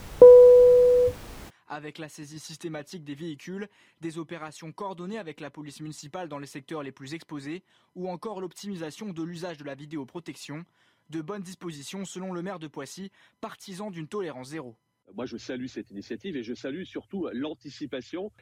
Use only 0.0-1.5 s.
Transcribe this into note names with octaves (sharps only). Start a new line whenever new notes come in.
B4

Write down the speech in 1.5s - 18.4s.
avec la saisie systématique des véhicules, des opérations coordonnées avec la police municipale dans les secteurs les plus exposés ou encore l'optimisation de l'usage de la vidéoprotection. De bonnes dispositions selon le maire de Poissy, partisan d'une tolérance zéro. Moi, je salue cette initiative et je salue surtout l'anticipation.